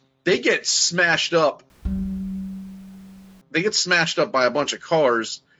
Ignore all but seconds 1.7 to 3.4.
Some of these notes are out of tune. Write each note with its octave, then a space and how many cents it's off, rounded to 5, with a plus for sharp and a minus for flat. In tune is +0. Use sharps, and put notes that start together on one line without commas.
G3 -40